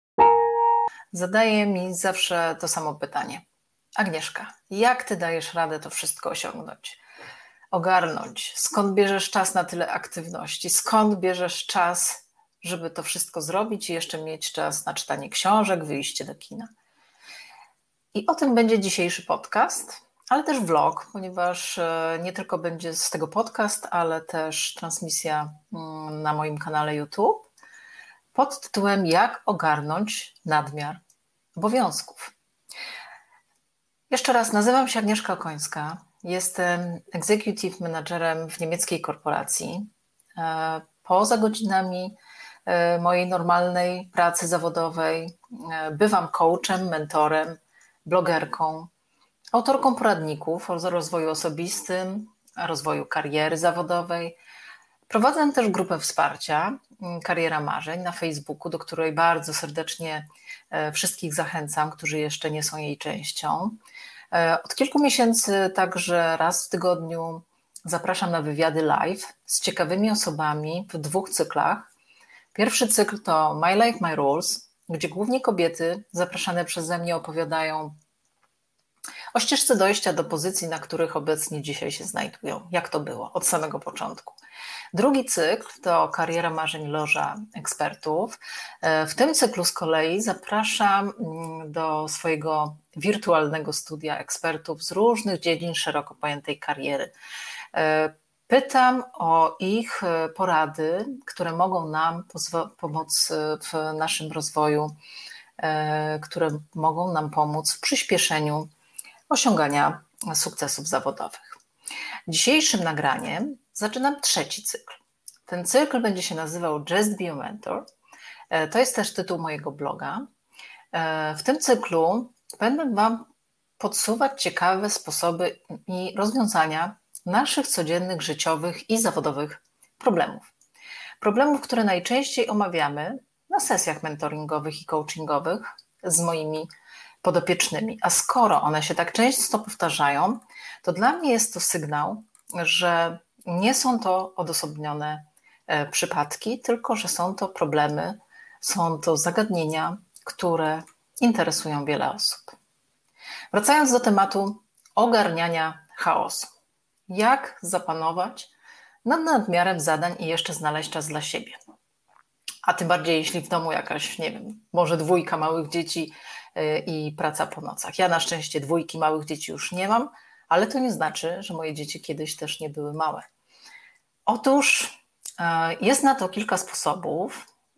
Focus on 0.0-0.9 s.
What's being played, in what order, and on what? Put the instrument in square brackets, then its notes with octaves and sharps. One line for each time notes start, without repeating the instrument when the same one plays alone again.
[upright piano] A#4 G#5 A#5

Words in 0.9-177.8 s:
zadaje mi zawsze to samo pytanie. Agnieszka, jak Ty dajesz radę to wszystko osiągnąć? Ogarnąć? Skąd bierzesz czas na tyle aktywności? Skąd bierzesz czas, żeby to wszystko zrobić i jeszcze mieć czas na czytanie książek, wyjście do kina? I o tym będzie dzisiejszy podcast, ale też vlog, ponieważ e, nie tylko będzie z tego podcast, ale też transmisja mm, na moim kanale YouTube pod tytułem Jak ogarnąć nadmiar obowiązków. Jeszcze raz, nazywam się Agnieszka Końska. Jestem executive managerem w niemieckiej korporacji. E, poza godzinami e, mojej normalnej pracy zawodowej bywam coachem, mentorem, blogerką, autorką poradników o rozwoju osobistym, rozwoju kariery zawodowej. Prowadzę też grupę wsparcia mm, Kariera Marzeń na Facebooku, do której bardzo serdecznie e, wszystkich zachęcam, którzy jeszcze nie są jej częścią. E, od kilku miesięcy także raz w tygodniu zapraszam na wywiady live z ciekawymi osobami w dwóch cyklach. Pierwszy cykl to My Life, My Rules, gdzie głównie kobiety zapraszane przeze mnie opowiadają o ścieżce dojścia do pozycji, na których obecnie dzisiaj się znajdują. Jak to było od samego początku. Drugi cykl to Kariera Marzeń Loża Ekspertów. E, w tym cyklu z kolei zapraszam mm, do swojego wirtualnego studia ekspertów z różnych dziedzin szeroko pojętej kariery. E, pytam o ich e, porady, które mogą nam pomóc w naszym rozwoju, które mogą nam pomóc w przyspieszeniu osiągania sukcesów zawodowych. Dzisiejszym nagraniem zaczynam trzeci cykl. Ten cykl będzie się nazywał Just Be a Mentor. E, to jest też tytuł mojego bloga. E, w tym cyklu będę Wam podsuwać ciekawe sposoby i rozwiązania naszych codziennych, życiowych i zawodowych problemów. Problemów, które najczęściej omawiamy na sesjach mentoringowych i coachingowych z moimi podopiecznymi. A skoro one się tak często powtarzają, to dla mnie jest to sygnał, że nie są to odosobnione e, przypadki, tylko że są to problemy, są to zagadnienia, które interesują wiele osób. Wracając do tematu ogarniania chaosu. Jak zapanować nad nadmiarem zadań i jeszcze znaleźć czas dla siebie? A tym bardziej, jeśli w domu jakaś, nie wiem, może dwójka małych dzieci y, i praca po nocach. Ja na szczęście dwójki małych dzieci już nie mam, ale to nie znaczy, że moje dzieci kiedyś też nie były małe. Otóż y, jest na to kilka sposobów,